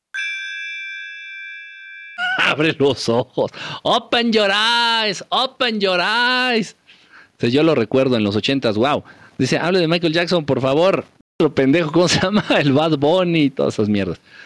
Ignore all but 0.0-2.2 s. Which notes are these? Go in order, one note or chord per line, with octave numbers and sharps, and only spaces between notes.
G6 G#6 D7 E7